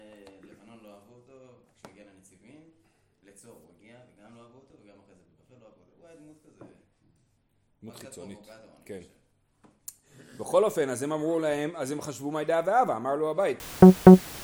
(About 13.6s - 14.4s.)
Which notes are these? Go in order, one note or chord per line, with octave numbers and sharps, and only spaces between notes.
F#3
F#3